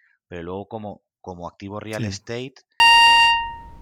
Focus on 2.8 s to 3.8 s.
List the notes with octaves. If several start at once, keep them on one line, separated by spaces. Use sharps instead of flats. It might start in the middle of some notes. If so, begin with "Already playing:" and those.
Already playing: A#5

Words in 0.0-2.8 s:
Pero luego como, como activo real estate,